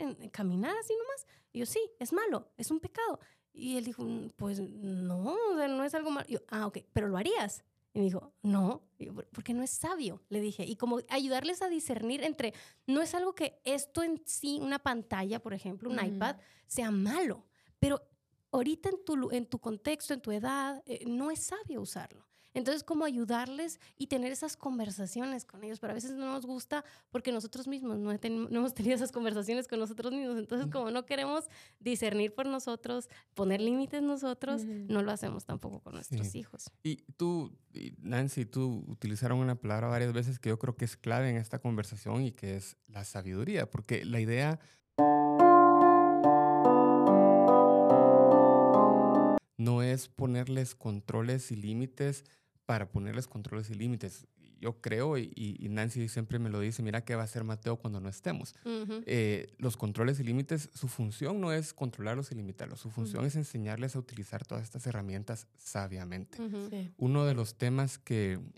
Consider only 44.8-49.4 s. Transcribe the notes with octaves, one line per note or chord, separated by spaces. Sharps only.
D3
F4
F4
D3
B3
G3
B3
C3
D4
G#3
D4